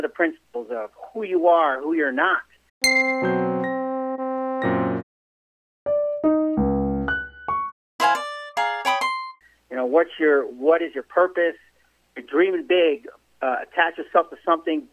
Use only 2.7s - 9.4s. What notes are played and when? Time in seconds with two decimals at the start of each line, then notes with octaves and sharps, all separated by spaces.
2.84 C4 C7
3.22 B2 F#3 G6
3.64 A#6
4.18 C4
4.62 F#2 A#2 A#6
5.86 D5
6.24 D#4
6.57 C#2
7.08 F#6
7.48 C#6
8.00 E4 C5 F5 G#5
8.15 D5
8.57 G#4 D5 F5 A#5
8.85 C#5 G5 B5 D#6
9.01 C6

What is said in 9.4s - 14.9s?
you know, what's your what is your purpose? You're dreaming big. Uh, attach yourself to something